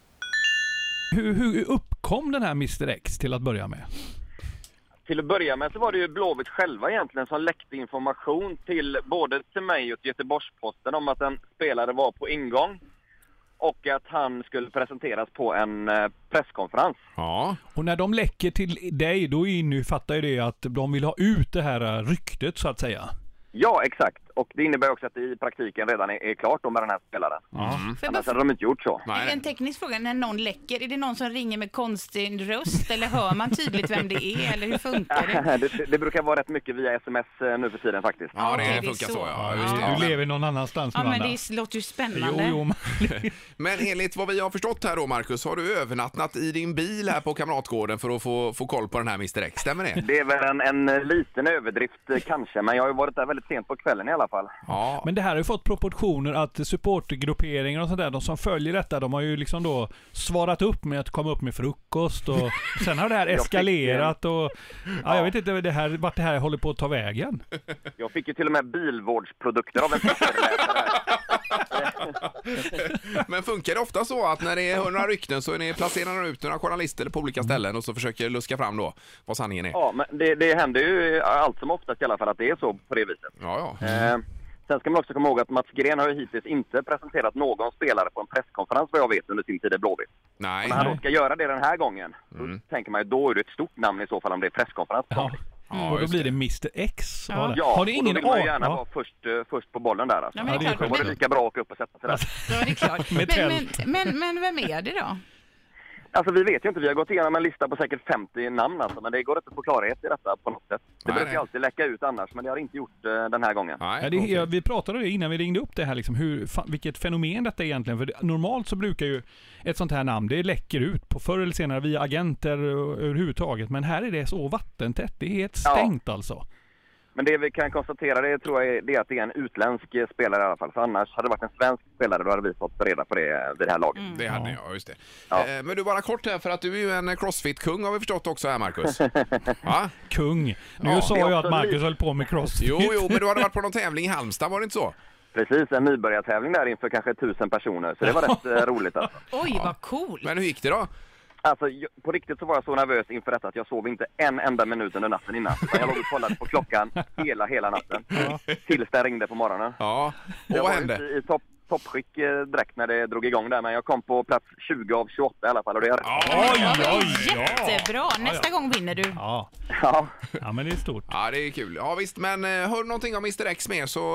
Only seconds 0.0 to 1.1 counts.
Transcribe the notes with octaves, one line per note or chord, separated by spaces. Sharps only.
F#6
A6
F7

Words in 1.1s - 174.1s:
Hur, hur uppkom den här Mr X till att börja med? Till att börja med så var det ju Blåvitt själva egentligen som läckte information till både till mig och till Göteborgs-Posten om att en spelare var på ingång och att han skulle presenteras på en eh, presskonferens. Ja. Och när de läcker till dig, då innefattar ju det att de vill ha ut det här eh, ryktet så att säga. Ja, exakt. Och det innebär också att det i praktiken redan är, är klart då med den här spelaren. Jag Annars hade de inte gjort så. Nej. En teknisk fråga, när någon läcker, är det någon som ringer med konstig röst eller hör man tydligt vem det är eller hur funkar det? det, det, brukar vara rätt mycket via sms eh, nu för tiden faktiskt. Ja, det Okej, det är funkar så. så. ja. Ja, Just det. Du lever någon annanstans Ja, men det låter ju Jo, spännande. jo, men- Men enligt vad vi har förstått här då, Marcus, har du övernattat i din bil här på Kamratgården för att få, få koll på den här Mr X. Stämmer det? Det är väl en, en liten överdrift eh, kanske, men jag har ju varit där väldigt sent på kvällen i alla fall. Ja. Men det här har ju fått proportioner att supportergrupperingar och sådär, de som följer detta, de har ju liksom då svarat upp med att komma upp med frukost och sen har det här fick, eskalerat och... Ja, jag vet inte det här, vart det här håller på att ta vägen. Jag fick ju till och med bilvårdsprodukter av en föreläsare. Men funkar det ofta så att när det hör några rykten så är ni placerar ni ut några journalister på olika ställen och så försöker luska fram då vad sanningen är? Ja, men det, det händer ju allt som oftast i alla fall att det är så på det viset. Ja, ja. Eh, sen ska man också komma ihåg att Mats Gren har ju hittills inte presenterat någon spelare på en presskonferens vad jag vet under sin tid i Blåvitt. Nej. När han då ska göra det den här gången, Mm. då tänker man ju då är det ett stort namn i så fall om det är presskonferens. Ja. Ja, och då blir det. Mr X. Ja. Ja. Har ni och ingen då vill man gärna Ja. vara först, eh, först på bollen där alltså. Ja, men Ja, det är klart. Då var det lika bra att åka upp och sätta sig där. ja, det är klart. Men, men, men, men vem är det då? Alltså vi vet ju inte, vi har gått igenom en lista på säkert 50 namn alltså, men det går inte att få klarhet i detta på något sätt. Det Nej, brukar nej. ju alltid läcka ut annars, men det har inte gjort eh, den här gången. Nej, Ja, det, ja, vi pratade om det innan vi ringde upp det här, liksom, hur, vilket fenomen detta är egentligen. För det, normalt så brukar ju ett sånt här namn, det läcker ut på förr eller senare via agenter och, överhuvudtaget. Men här är det så vattentätt. Det är helt Ja. stängt alltså. Men det vi kan konstatera det tror jag är, det är att det är en utländsk spelare i alla fall. För annars hade det varit en svensk spelare då hade vi fått reda på det vid det här laget. Det hade ni, ja just det. Ja. Eh, Men du, bara kort här, för att du är ju en crossfit-kung har vi förstått också här, Marcus. Va? Kung. Nu Ja, sa jag att Marcus li- höll på med crossfit. Jo, jo, men du hade varit på någon tävling i Halmstad, var det inte så? Precis, en nybörjartävling där inför kanske tusen personer. Så det var rätt eh, roligt alltså. Oj, vad cool. Men hur gick det då? Alltså på riktigt så var jag så nervös inför detta att jag sov inte en enda minut under natten innan. Utan Jag låg och kollade på klockan hela, hela natten. Tills det ringde på morgonen. Ja, och jag vad hände? inte i topp, toppskick eh, direkt när det drog igång där men jag kom på plats 20 av 28 i alla fall och det är rätt. Ja, Oj, oj, ja. jättebra. Nästa gång vinner du. Ja. Ja. ja, men det är stort. Ja, det är kul. Ja, visst, men eh, hör du någonting om Mr X med så...